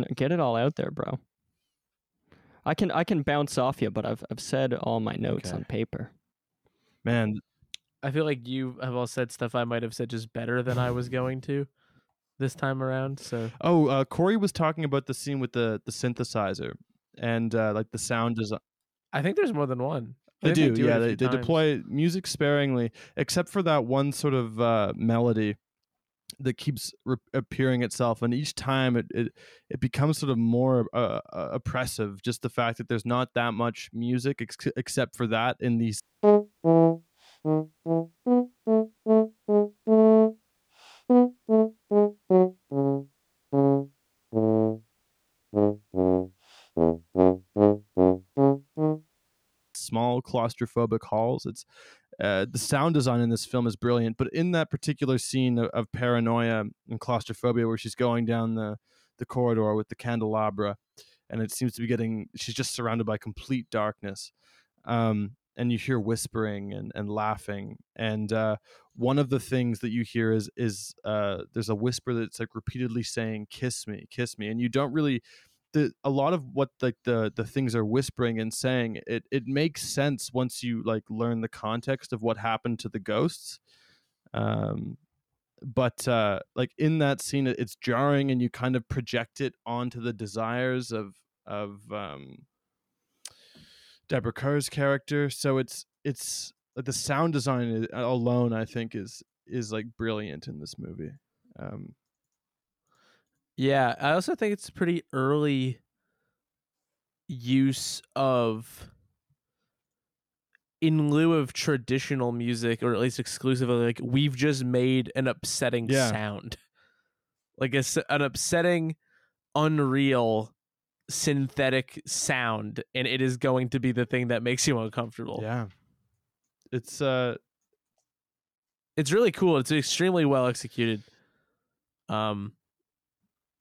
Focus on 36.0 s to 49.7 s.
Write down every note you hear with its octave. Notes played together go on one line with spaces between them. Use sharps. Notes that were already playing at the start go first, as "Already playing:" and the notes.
G#3
E3
D#3
E3
B3
A3
A3
G#3
A3
B3
A3
G#3
F#3
C#3
C#3
A2
G#2
F#2
E2
F#2
G#2
F#2
C#3
D#3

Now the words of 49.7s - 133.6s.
small claustrophobic halls. It's uh, the sound design in this film is brilliant, but in that particular scene of, of paranoia and claustrophobia, where she's going down the the corridor with the candelabra, and it seems to be getting she's just surrounded by complete darkness um, and you hear whispering and, and laughing. And uh, one of the things that you hear is is uh, there's a whisper that's like repeatedly saying kiss me kiss me and you don't really the a lot of what like the the things are whispering and saying it it makes sense once you like learn the context of what happened to the ghosts. Um but uh like in that scene it's jarring and you kind of project it onto the desires of of um Deborah Kerr's character. So it's it's like the sound design alone I think is is like brilliant in this movie. Um Yeah, I also think it's pretty early use of in lieu of traditional music or at least exclusively like we've just made an upsetting Yeah. sound. Like a an upsetting unreal synthetic sound and it is going to be the thing that makes you uncomfortable. yeah it's uh It's really cool. It's extremely well executed. Um